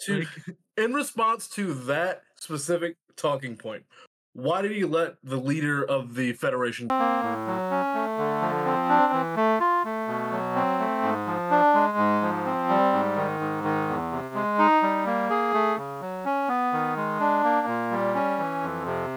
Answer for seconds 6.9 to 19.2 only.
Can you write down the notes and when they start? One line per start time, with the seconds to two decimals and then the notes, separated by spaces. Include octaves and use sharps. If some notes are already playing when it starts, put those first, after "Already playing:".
Already playing: C4
6.99 A#3
7.23 A2
7.47 F#3
7.71 C#4
7.94 A3
8.18 D3
8.41 F3
8.65 C4
8.89 D4
9.13 E3
9.36 A3
9.60 F4
9.84 A3
10.08 B2
10.32 F#3
10.55 C4
10.79 A3
11.02 G#2
11.26 F3
11.51 D4
11.74 G#3
11.98 G#2
12.22 F3
12.45 C4
12.69 G3
12.93 G#2
13.16 D#3
13.40 G#2
13.64 D#3
13.88 E2
14.11 C3
14.35 G#3
14.58 D#4
14.82 G3
15.06 A#3
15.30 G#4
15.54 A3
15.77 C#3
16.01 F#3
16.25 C#4
16.48 B3
16.73 D#3
16.96 G#3
17.20 D4
17.44 A#3
17.67 A#2
17.91 G3
18.15 C#4
18.38 E3
18.62 F2
18.86 C3